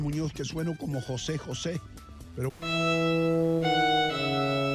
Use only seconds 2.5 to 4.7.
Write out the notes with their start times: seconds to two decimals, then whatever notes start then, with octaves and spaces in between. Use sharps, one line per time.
2.61 E3 E5
3.61 D#3 F#5
4.11 C#3 E5